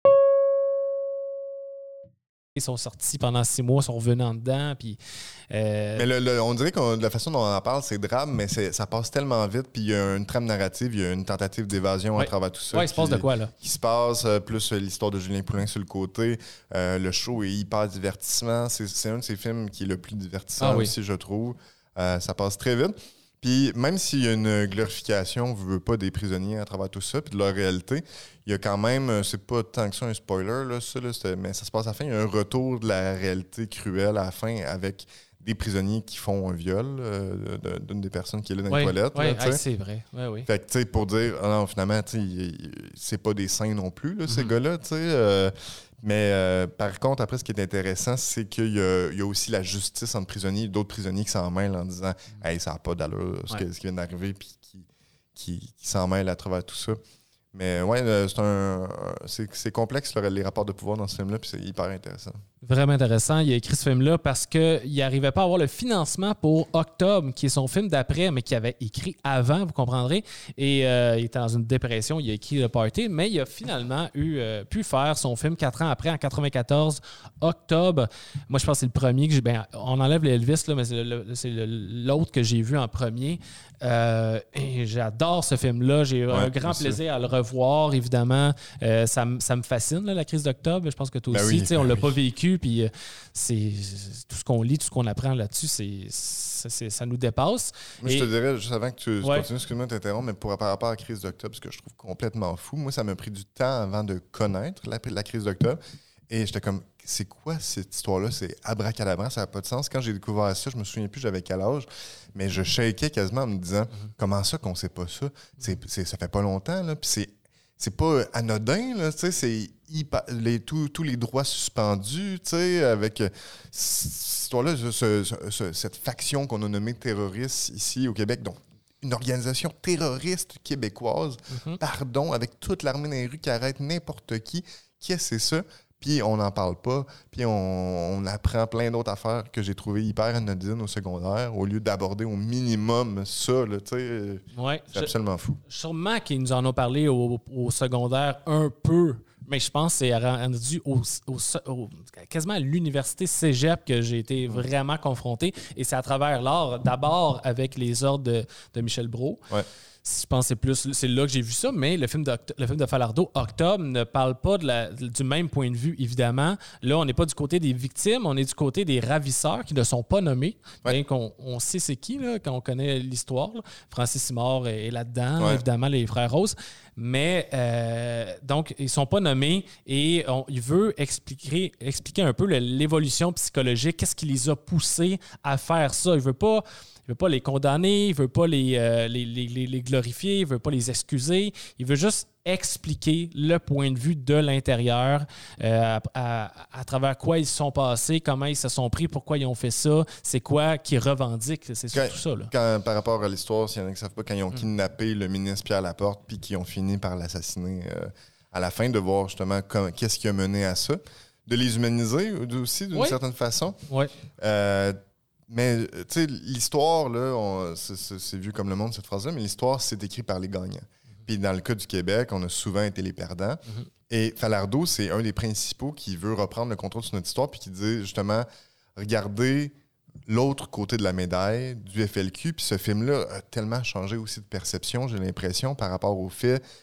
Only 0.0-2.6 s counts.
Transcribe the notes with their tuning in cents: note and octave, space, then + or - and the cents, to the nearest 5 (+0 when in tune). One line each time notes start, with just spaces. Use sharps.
C#5 -10